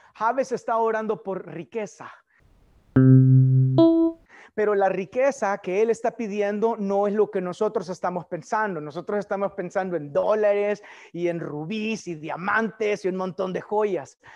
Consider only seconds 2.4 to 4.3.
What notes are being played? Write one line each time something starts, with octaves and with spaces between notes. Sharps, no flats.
C3
E4